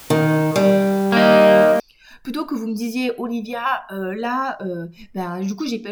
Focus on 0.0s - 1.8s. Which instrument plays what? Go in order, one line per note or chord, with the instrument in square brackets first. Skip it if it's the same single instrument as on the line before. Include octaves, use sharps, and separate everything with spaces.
[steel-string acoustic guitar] D#3
G3
[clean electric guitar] A#3 D#4